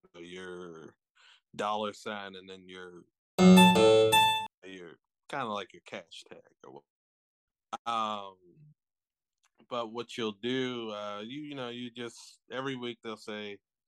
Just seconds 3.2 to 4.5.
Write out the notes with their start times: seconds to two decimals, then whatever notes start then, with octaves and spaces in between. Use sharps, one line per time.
3.39 F#2
3.57 A5
3.76 A2
4.12 A5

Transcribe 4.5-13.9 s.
your kind of like your cash tag or what. Um, but what you'll do, uh, you you know, you just every week they'll say,